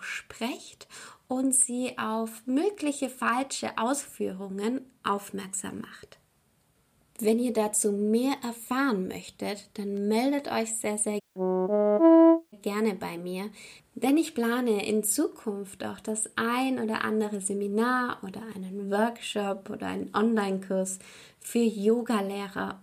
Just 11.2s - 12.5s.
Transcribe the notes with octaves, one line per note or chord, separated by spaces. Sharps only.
F#3
G#3
E4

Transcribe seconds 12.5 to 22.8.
gerne bei mir, denn ich plane in Zukunft auch das ein oder andere Seminar oder einen Workshop oder einen Online-Kurs für Yogalehrer